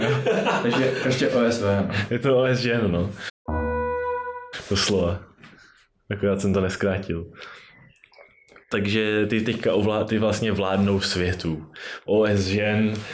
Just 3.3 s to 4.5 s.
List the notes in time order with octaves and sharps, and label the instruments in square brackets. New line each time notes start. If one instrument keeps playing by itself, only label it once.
[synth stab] D#2 [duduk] B4